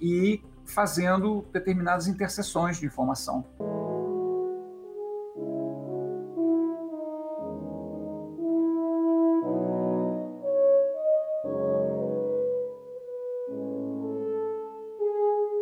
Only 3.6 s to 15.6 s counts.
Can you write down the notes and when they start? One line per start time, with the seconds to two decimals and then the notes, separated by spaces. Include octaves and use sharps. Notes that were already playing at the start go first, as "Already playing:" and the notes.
Already playing: A2 E3 G#3
3.83 F#4
4.84 G#4
5.35 C#3 G#3 D#4 E4
5.85 F#4
6.36 E4
6.88 D#4
7.39 E2 D#3 G#3 C#4
7.89 D#4
8.39 E4
9.41 B2 F#3 B3 D#4
9.92 D#5
10.43 C#5
10.94 D#5
11.44 F#2 C#3 G#3 D#4 C#5
11.95 B4
12.96 B4
13.47 A2 G#3 C#4
13.98 A4
15.00 G#4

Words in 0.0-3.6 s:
E fazendo determinadas interseções de informação.